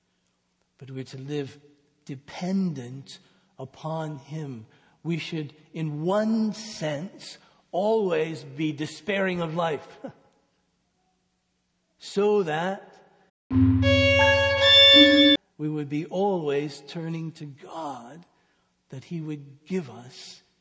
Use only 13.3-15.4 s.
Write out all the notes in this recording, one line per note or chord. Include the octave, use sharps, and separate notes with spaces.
F2 G#2 C4
C#5
A5 G#6
C#5 A6
C#4 D4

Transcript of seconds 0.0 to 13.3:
But we're to live dependent upon Him. We should, in one sense, always be despairing of life. so that